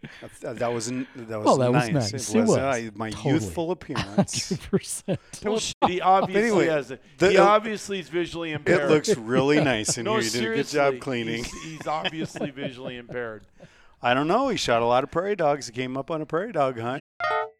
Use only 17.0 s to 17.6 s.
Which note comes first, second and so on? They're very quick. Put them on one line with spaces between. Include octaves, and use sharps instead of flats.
F5 D#5 F#5 A4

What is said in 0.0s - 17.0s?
that, that was that was Well, that was nice. nice. It It was, was. uh, my Totally. youthful appearance. 100%. well, he obviously Anyway, has it. the- he obviously is visually impaired. it looks really nice in no, here. You did a good job cleaning. He's, he's obviously visually impaired. I don't know. He shot a lot of prairie dogs. He came up on a prairie dog hunt.